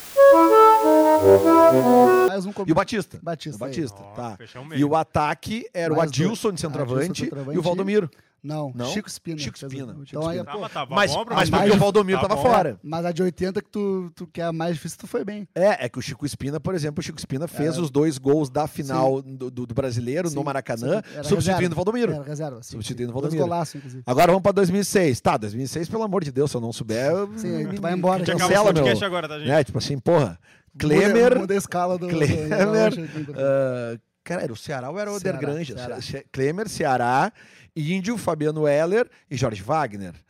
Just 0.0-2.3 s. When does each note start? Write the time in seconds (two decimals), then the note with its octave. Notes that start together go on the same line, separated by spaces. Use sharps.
0.18 C#5
0.33 E4
0.51 A4
0.84 D#4
1.03 D#4
1.19 G2
1.45 E4
1.69 C3
1.83 B3
2.05 F#4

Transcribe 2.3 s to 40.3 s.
mais um com- E o Batista. Batista, O Batista, aí. Tá. o meio. E o ataque era o Mais Adilson dois. de centroavante, Adilson, centroavante e o Valdomiro. Não, Não? Chico Espina. Chico fez Espina, Então Chico aí, pô, mas tá bom, Mas, mas porque o Valdomiro tava bom. fora. Mas a de 80 que tu, tu que é a mais difícil, tu foi bem. É, é que o Chico Espina, por exemplo, o Chico Espina fez Era- os dois gols da final do, do- do brasileiro Sim, no Maracanã, era substituindo o Valdomiro. Era reserva, sim. Substituindo o Valdomiro. golaços, inclusive. Agora vamos pra 2006. Tá, 2006, pelo amor de Deus, se eu não souber, eu- Sim, aí me- tu vai embora, cancela, meu. podcast agora, tá, gente? É, tipo assim, porra, Muda- Klemer, Muda a escala do... Klemer, ah, cara, era o Ceará ou era o Ceará, Odergranja? Ceará. Ce- Klemer, Ceará, Índio, Fabiano Heller e Jorge Wagner.